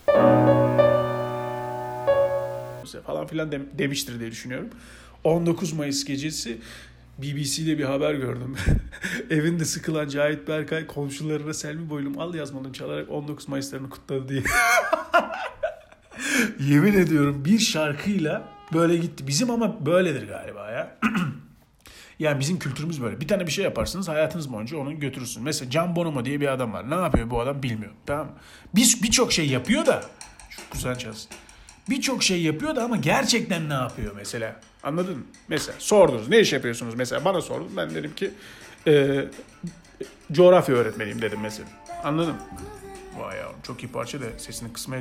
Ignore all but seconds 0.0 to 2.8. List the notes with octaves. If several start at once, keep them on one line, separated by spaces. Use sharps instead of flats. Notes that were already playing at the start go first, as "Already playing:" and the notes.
D5
B2 G#3 B3 D#4 C#5
C#5
D5
C#5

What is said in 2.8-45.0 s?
size falan filan dem- demiştir diye düşünüyorum. 19 Mayıs gecesi BBC'de bir haber gördüm. Evinde sıkılan Cahit Berkay komşularına Selmi Boylum al yazmalım çalarak 19 Mayıs'larını kutladı diye. Yemin ediyorum bir şarkıyla böyle gitti. Bizim ama böyledir galiba ya. Yani bizim kültürümüz böyle. Bir tane bir şey yaparsınız hayatınız boyunca onu götürürsün. Mesela Can Bonomo diye bir adam var. Ne yapıyor bu adam bilmiyorum. Tamam? Biz birçok şey yapıyor da çok güzel çalsın. Birçok şey yapıyor da ama gerçekten ne yapıyor mesela? Anladın mı? Mesela sordunuz. Ne iş yapıyorsunuz mesela? Bana sordun. Ben dedim ki e, coğrafya öğretmeniyim dedim mesela. Anladın mı? Vay yavrum çok iyi parça da sesini kısmaya